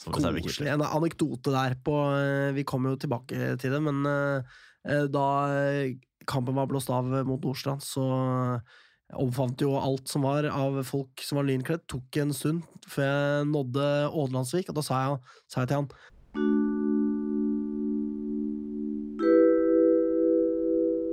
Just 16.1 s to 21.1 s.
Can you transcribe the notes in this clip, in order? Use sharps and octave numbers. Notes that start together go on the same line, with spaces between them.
A3 D4 F#4
E4 G4 B4